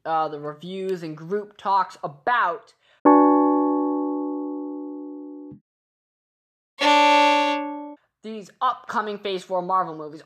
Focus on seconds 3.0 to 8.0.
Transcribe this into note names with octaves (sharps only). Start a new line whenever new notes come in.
D4 F#4 B4 G#5 A5 C#6
D4 C#5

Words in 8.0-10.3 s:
these upcoming Phase 4 Marvel movies.